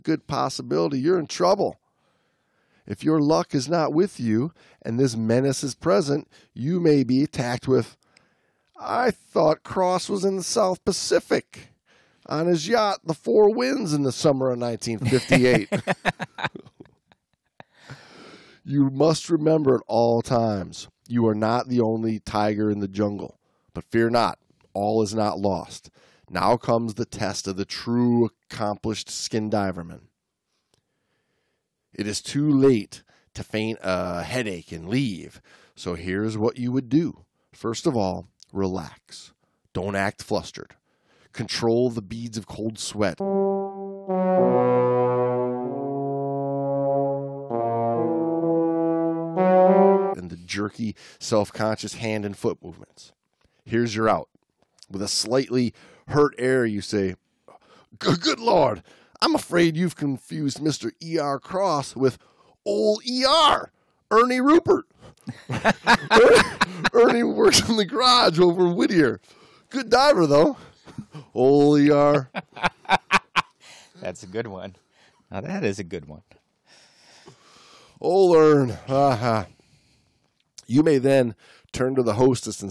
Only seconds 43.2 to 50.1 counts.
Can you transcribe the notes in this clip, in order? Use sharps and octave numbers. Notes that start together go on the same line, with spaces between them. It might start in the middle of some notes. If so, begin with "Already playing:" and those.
Already playing: G3
F#3
B2
C#3
A#2
E3
E3
F#3
G3